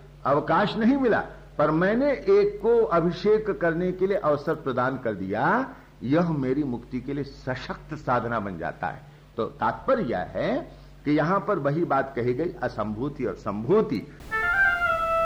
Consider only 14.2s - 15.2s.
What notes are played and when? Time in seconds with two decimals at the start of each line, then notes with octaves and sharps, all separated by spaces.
14.32 A4
14.43 F5
14.54 G5
14.65 F5
14.76 F5
14.87 E5
14.98 E5